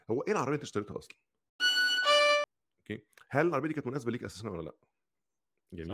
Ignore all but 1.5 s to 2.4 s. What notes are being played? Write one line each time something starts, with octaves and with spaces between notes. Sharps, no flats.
F#6
D5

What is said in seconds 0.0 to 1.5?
هو إيه العربية اللي أنت اشتريتها أصلا؟